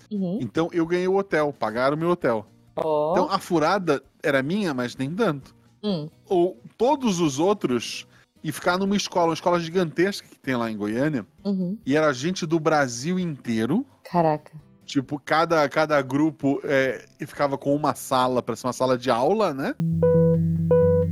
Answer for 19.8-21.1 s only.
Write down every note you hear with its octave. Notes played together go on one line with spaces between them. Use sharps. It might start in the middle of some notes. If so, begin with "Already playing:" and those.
Already playing: E3
F#2
B4
E3
F#2
E3
B4
F#2